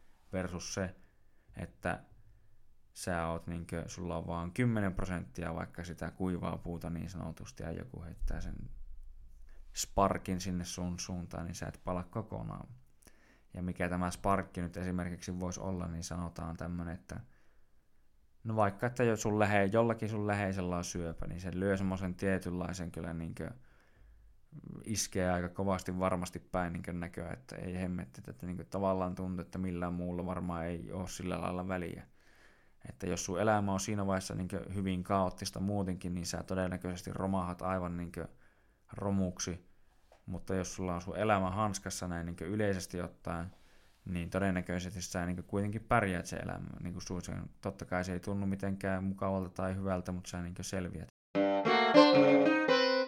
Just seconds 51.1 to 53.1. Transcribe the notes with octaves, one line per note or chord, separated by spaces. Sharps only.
G2
A3 A#3 F#4
D4 C5
G2 C#3
D#4
C4 B4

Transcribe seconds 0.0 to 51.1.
Versus se, että sä oot, niin kuin, sulla on vaan 10 prosenttia vaikka sitä kuivaa puuta niin sanotusti, ja joku heittää sen sparkin sinne sun suuntaan, niin sä et pala kokonaan. Ja mikä tämä sparkki nyt esimerkiksi voisi olla, niin sanotaan tämmöinen, että No vaikka, että jos sun lähe, jollakin sun läheisellä on syöpä, niin se lyö semmoisen tietynlaisen kyllä niin kuin, iskee aika kovasti varmasti päin niin näköä, että ei hemmetti, että niin kuin, tavallaan tuntuu, että millään muulla varmaan ei ole sillä lailla väliä. Että jos sun elämä on siinä vaiheessa niin hyvin kaoottista muutenkin, niin sä todennäköisesti romahat aivan niin romuksi. Mutta jos sulla on sun elämä hanskassa näin niin yleisesti ottaen, niin todennäköisesti sä niin kuitenkin pärjäät se elämä. Niin kuin totta kai se ei tunnu mitenkään mukavalta tai hyvältä, mutta sä niin selviät